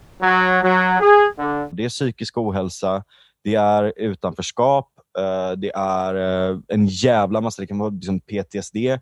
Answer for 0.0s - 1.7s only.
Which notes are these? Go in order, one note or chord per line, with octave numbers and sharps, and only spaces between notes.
F#3
F#3
G#4
D3